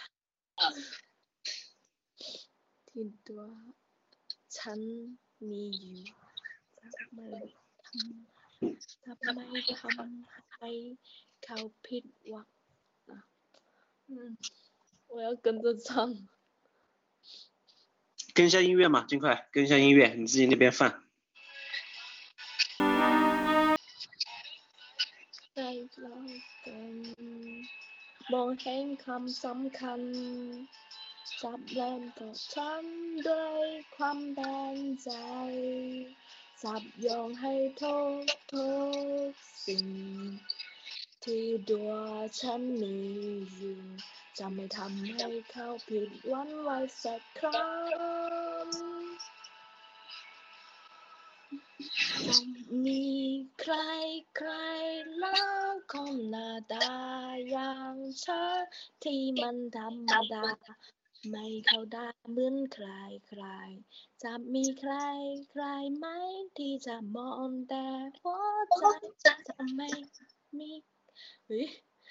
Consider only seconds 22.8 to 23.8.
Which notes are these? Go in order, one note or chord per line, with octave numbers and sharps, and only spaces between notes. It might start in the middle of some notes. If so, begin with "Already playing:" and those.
Already playing: G3 B3 D4
D#4
D#4